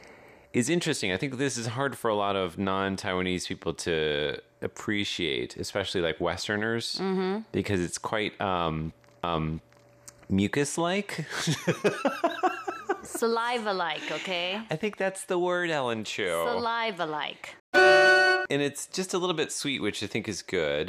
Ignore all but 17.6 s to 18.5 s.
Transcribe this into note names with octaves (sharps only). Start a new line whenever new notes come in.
F4 F#4 D5 F#6